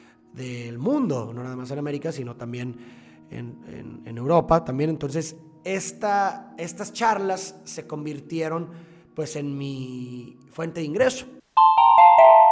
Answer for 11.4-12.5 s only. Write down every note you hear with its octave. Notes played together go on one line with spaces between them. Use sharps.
A5 C6
G5 A#5
F5 A5
E5 G5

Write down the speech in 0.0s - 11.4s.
del mundo, no nada más en América, sino también en, Europa también. Entonces, esta, estas charlas se convirtieron pues en mi fuente de ingreso.